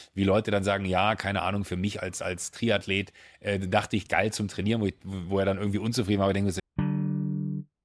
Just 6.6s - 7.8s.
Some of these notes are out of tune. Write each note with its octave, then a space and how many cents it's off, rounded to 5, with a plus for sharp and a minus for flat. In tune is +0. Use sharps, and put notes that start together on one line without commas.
D3 +0 F#3 +45 D4 +5